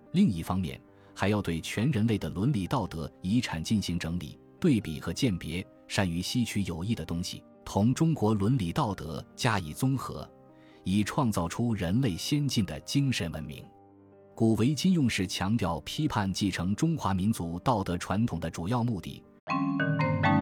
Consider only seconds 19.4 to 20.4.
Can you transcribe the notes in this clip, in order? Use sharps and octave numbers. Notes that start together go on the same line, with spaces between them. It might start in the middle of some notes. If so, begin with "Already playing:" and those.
D#3 F3 G3 C4 C#4
A#2 D3 D#3
G2 A#3 C4 C5
D3 F3 G3 A3 C#4 D#4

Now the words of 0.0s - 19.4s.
另一方面，还要对全人类的伦理道德遗产进行整理、对比和鉴别，善于吸取有益的东西，同中国伦理道德加以综合，以创造出人类先进的精神文明。古为今用是强调批判继承中华民族道德传统的主要目的，